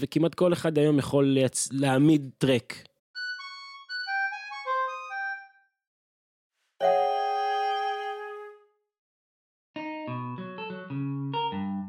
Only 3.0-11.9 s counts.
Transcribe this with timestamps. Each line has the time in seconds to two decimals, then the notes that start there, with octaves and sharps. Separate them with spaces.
3.15 F#6
3.39 C#6
3.89 F#6
4.07 G5
4.32 G#5
4.52 C#6
4.67 C5
4.88 D#6
5.10 G5
6.81 G#4 C#5 E5 F#5 G5
9.76 D#4
10.07 B2
10.38 F#3
10.58 A4
10.70 F#3
10.90 C#3
11.34 A#4
11.52 G2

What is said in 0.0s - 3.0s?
וכמעט כל אחד היום יכול לייצ... להעמיד טרק